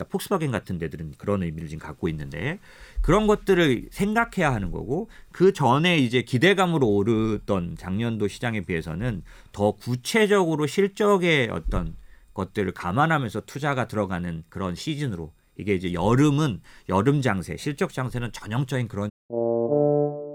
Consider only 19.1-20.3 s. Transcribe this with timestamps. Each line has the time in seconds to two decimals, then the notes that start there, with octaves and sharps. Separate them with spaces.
19.32 A#2
19.68 D3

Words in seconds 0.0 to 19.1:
폭스바겐 같은 데들은 그런 의미를 지금 갖고 있는데 그런 것들을 생각해야 하는 거고 그 전에 이제 기대감으로 오르던 작년도 시장에 비해서는 더 구체적으로 실적의 어떤 것들을 감안하면서 투자가 들어가는 그런 시즌으로 이게 이제 여름은 여름 장세, 실적 장세는 전형적인 그런